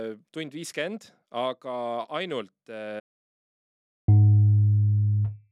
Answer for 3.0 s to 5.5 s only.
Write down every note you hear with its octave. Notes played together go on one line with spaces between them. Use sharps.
G#2